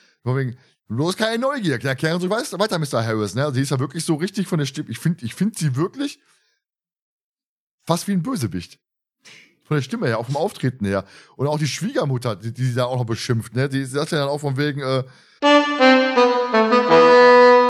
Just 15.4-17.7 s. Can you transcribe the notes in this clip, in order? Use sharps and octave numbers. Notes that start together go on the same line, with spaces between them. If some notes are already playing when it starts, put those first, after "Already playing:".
D4
C4
B3
A3
B3
E3 B3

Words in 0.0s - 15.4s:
Wegen, bloß keine Neugier. Erklären Sie weiter, weiter, Mr. Harris. Ne? Sie ist ja wirklich so richtig von der Stimme. Ich finde ich find sie wirklich fast wie ein Bösewicht. Von der Stimme her, auch vom Auftreten her. Und auch die Schwiegermutter, die, die sie da auch noch beschimpft. Ne? Die sagt ja dann auch von wegen, äh,